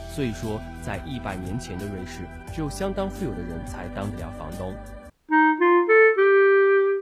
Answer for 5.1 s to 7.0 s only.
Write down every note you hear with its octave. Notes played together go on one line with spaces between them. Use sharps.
D#4
F4
A4
G4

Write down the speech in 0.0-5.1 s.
所以说，在一百年前的瑞士，只有相当富有的人才当得了房东。